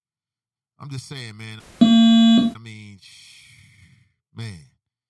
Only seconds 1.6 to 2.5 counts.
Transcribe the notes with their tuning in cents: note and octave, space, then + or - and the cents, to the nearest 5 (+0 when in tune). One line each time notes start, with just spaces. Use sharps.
A#3 -40